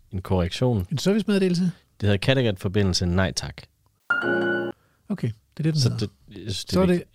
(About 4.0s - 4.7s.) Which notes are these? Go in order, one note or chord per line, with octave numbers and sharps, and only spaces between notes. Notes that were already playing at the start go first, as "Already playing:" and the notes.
F6
A#2 F3 G#3 C#4 F#6
F#6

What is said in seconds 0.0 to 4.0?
en korrektion. En servicemeddelelse? Det hedder Kattegat-forbindelse Nej Tak.